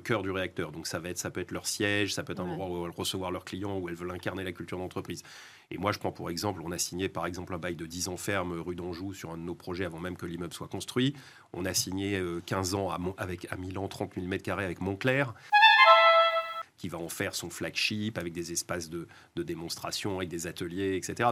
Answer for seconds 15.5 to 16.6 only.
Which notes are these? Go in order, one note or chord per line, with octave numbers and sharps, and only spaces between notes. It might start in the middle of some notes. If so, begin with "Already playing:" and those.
G#5
A5
G#5
C6
E5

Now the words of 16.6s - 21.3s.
qui va en faire son flagship avec des espaces de, démonstration, avec des ateliers, etc.